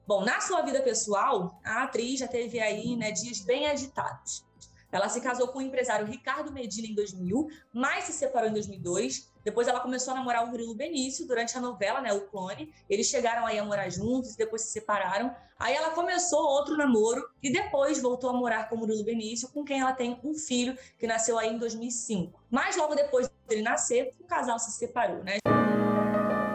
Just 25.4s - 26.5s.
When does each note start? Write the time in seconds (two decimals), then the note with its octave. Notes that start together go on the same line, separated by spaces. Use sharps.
25.45 A#1 A#2 G#3 D#4 D5
25.96 D#5
26.14 D#5
26.30 D5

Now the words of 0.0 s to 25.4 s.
Bom, na sua vida pessoal, a atriz já teve aí, né, dias bem agitados. Ela se casou com o empresário Ricardo Medina em 2000, mas se separou em 2002 depois ela começou a namorar o Murilo Benício durante a novela, né, o Clone. Eles chegaram aí a morar juntos, depois se separaram. Aí ela começou outro namoro e depois voltou a morar com o Murilo Benício, com quem ela tem um filho que nasceu aí em 2005. Mas logo depois dele nascer, o casal se separou, né?